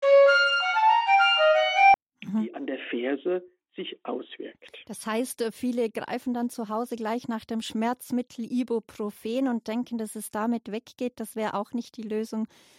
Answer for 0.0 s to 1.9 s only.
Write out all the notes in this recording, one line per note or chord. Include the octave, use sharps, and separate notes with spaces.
C#5
F6
F#5
A5
A#5
G5
F6
D#5
F#5
G5